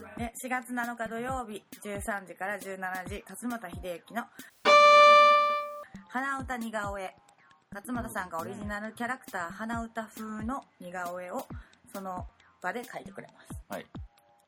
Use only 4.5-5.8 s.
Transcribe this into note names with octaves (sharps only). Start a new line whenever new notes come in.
D5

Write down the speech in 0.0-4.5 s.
で4月7日土曜日13時から17時勝俣秀幸の